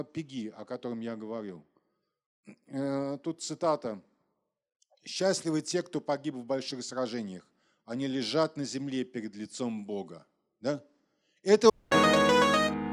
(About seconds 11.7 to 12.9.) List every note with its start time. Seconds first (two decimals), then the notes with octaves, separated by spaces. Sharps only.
11.91 E2 D#3 G#3 B3 C#5
12.04 D#5
12.14 C#5
12.29 B4
12.42 C#5
12.54 D#5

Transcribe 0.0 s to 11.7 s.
Пиги, о котором я говорил. Тут цитата. «Счастливы те, кто погиб в больших сражениях. Они лежат на земле перед лицом Бога». Да? Это